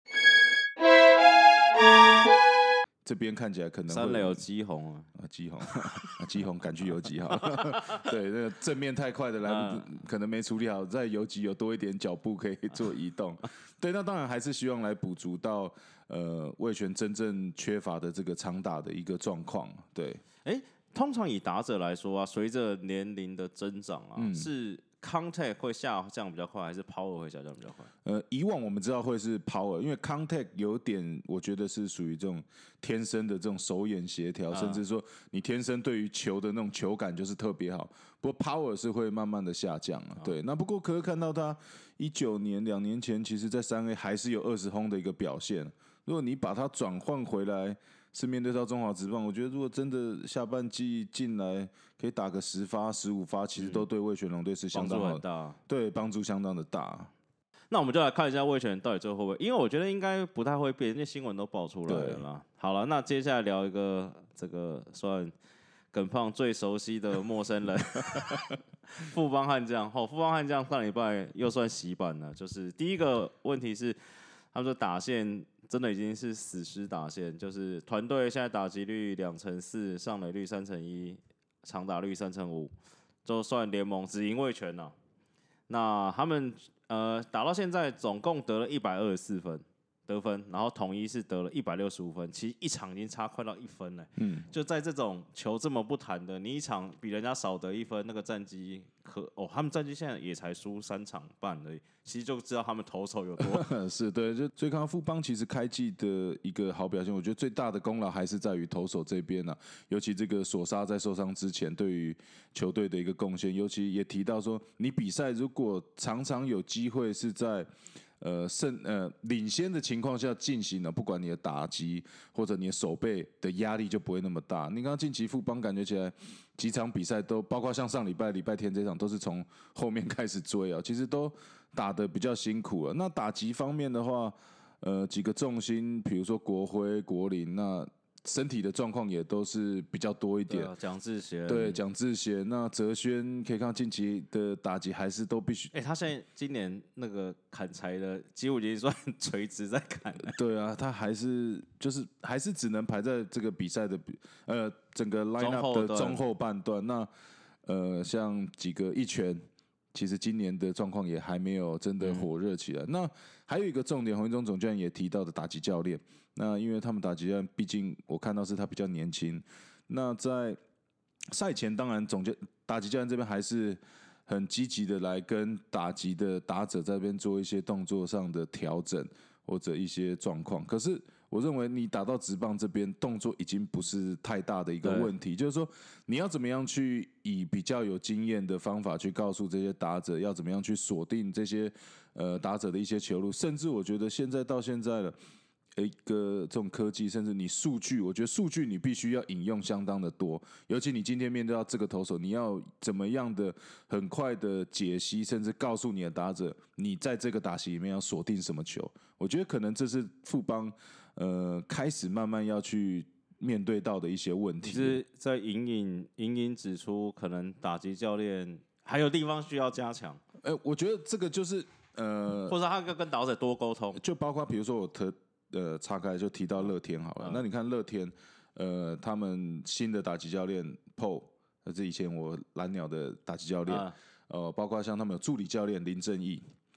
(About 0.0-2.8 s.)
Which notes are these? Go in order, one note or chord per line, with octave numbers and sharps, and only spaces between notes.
G#6 C#7
E4 C5 E5
F5 G#5
A3 A#5 D6 G#6
B4 G#5